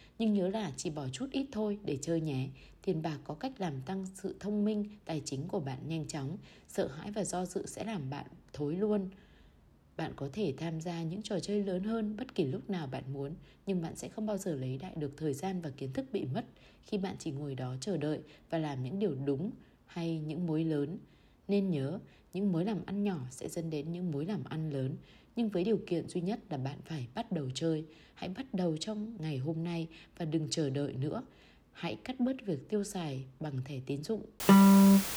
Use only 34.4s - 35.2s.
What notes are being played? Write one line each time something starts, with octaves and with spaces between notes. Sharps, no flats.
G3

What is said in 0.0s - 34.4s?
Nhưng nhớ là chỉ bỏ chút ít thôi để chơi nhé. Tiền bạc có cách làm tăng sự thông minh, tài chính của bạn nhanh chóng. Sợ hãi và do dự sẽ làm bạn thối luôn. Bạn có thể tham gia những trò chơi lớn hơn bất kỳ lúc nào bạn muốn, nhưng bạn sẽ không bao giờ lấy lại được thời gian và kiến thức bị mất khi bạn chỉ ngồi đó chờ đợi và làm những điều đúng hay những mối lớn. Nên nhớ, những mối làm ăn nhỏ sẽ dẫn đến những mối làm ăn lớn, nhưng với điều kiện duy nhất là bạn phải bắt đầu chơi. Hãy bắt đầu trong ngày hôm nay và đừng chờ đợi nữa. Hãy cắt bớt việc tiêu xài bằng thẻ tín dụng